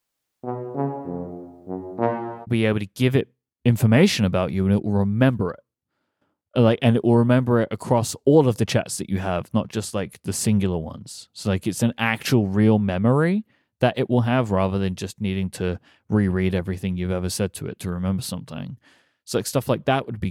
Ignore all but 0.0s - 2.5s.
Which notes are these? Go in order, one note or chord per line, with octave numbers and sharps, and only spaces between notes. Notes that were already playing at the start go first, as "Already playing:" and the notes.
B2
C#3
F2
F#2
A#2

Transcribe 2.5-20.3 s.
be able to give it information about you and it will remember it. Like and it will remember it across all of the chats that you have, not just like the singular ones. So like it's an actual real memory that it will have rather than just needing to reread everything you've ever said to it to remember something. So like stuff like that would be